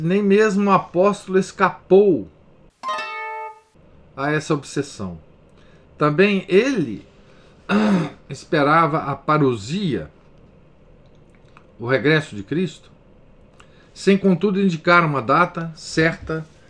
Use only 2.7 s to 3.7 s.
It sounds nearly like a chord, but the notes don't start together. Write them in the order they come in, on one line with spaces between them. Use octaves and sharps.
C6 D#5 A5 A4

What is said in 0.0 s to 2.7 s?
nem mesmo o apóstolo escapou